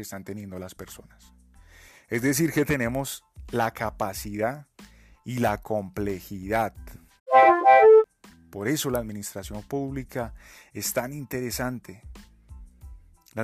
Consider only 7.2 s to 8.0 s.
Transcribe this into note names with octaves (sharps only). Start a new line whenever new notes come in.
C5 E5 G5
F4
C5 E5 G5
A4